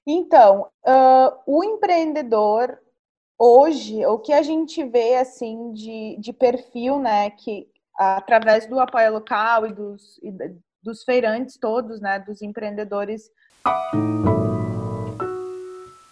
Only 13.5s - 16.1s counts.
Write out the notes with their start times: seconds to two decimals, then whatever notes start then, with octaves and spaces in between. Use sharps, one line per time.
13.66 E5 F#5 B5 D6 D#6
13.93 A2 D#4
14.24 G#1 A#2 F#3 A4 E5 B5
15.20 F#4 E6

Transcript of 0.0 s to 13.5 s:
Então, uh, o empreendedor hoje, o que a gente vê assim de, de perfil, né, que através do apoio local e dos, e dos feirantes todos, né, dos empreendedores,